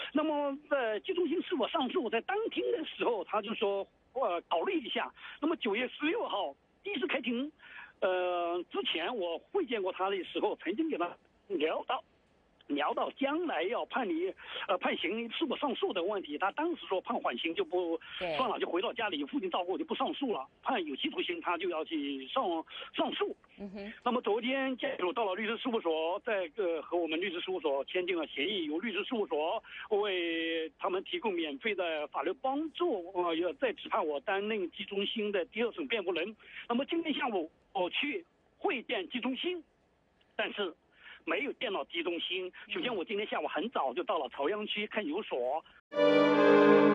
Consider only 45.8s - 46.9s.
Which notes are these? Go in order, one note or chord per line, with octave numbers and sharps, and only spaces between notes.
D#3 G#3 D4 B4 D5
G#4 C5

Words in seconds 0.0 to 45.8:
那么在季中兴是否上诉，在当庭的时候他就说我考虑一下。那么九月十六号第一次开庭，呃之前我会见过他的时候，曾经给他聊到。聊到将来要判你，呃，判刑是否上诉的问题，他当时说判缓刑就不算了，就回到家里有父亲照顾就不上诉了。判有期徒刑他就要去上上诉。嗯哼。那么昨天家属到了律师事务所，在呃和我们律师事务所签订了协议，由律师事务所为他们提供免费的法律帮助，呃，要再指派我担任集中心的第二审辩护人。那么今天下午我去会见集中心，但是。没有电脑集中心。首先，我今天下午很早就到了朝阳区看守所，